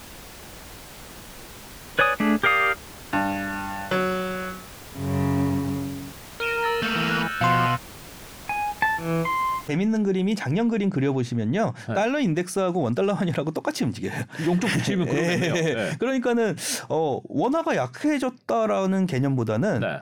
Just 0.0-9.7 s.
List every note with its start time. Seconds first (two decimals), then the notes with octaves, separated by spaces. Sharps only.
1.99 B4 C#5 D5 G#5 D#6
2.20 A3 D4 G#4
2.43 G4 A#4 D5 F5 D#6
3.13 G2
3.91 F#3
4.96 F#2 C#3
6.40 A#4 F6 D#7 E7
6.63 E6 A6 A#6
6.82 A3 A#3 G6 C#7
6.95 E3
7.09 F#6
7.41 B2 F3 F5 C6 C#7
8.49 G#5
8.82 A5
8.98 E3
9.25 C6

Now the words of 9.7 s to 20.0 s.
재밌는 그림이 작년 그림 그려보시면요. 네. 달러 인덱스하고 원달러 환율하고 똑같이 움직여요. 0.97이면 그러겠네요. 예. 네. 그러니까는 어 원화가 약해졌다라는 개념보다는 네.